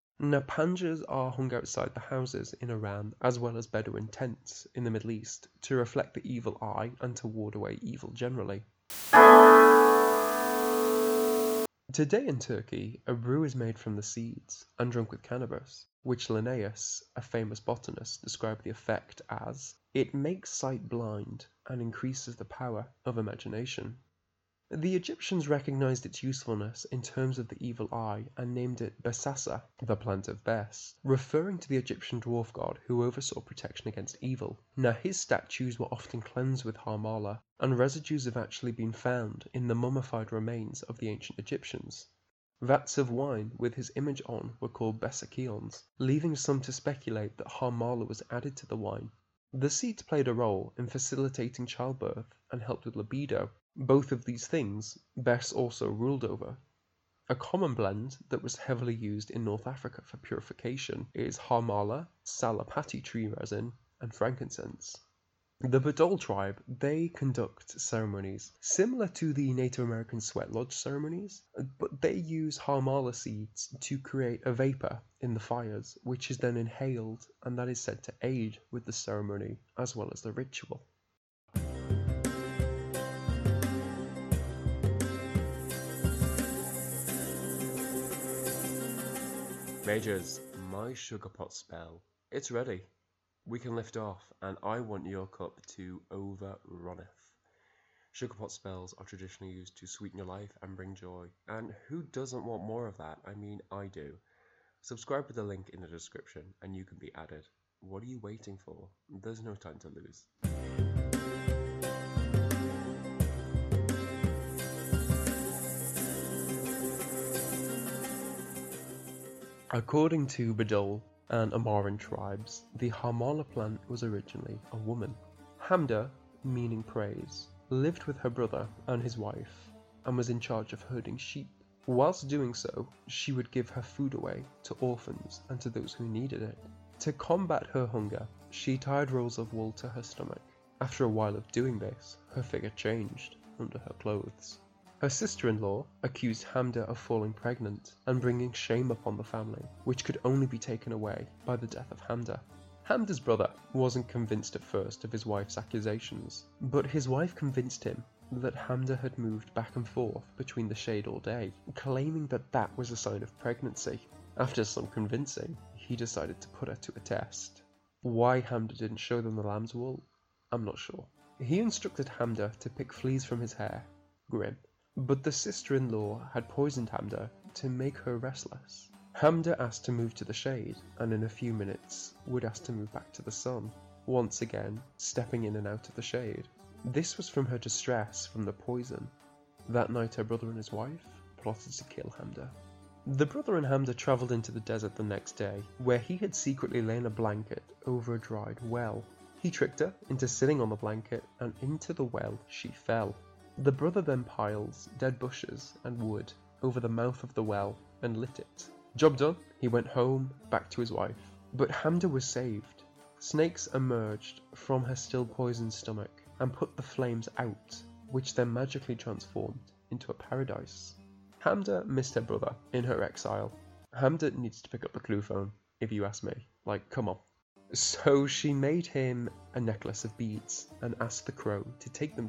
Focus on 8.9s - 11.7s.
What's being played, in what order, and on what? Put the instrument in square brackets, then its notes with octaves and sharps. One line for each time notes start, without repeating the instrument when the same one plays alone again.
[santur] A3 B3 D4 G#5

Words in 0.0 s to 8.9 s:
Now, panjas are hung outside the houses in Iran as well as Bedouin tents in the Middle East to reflect the evil eye and to ward away evil generally.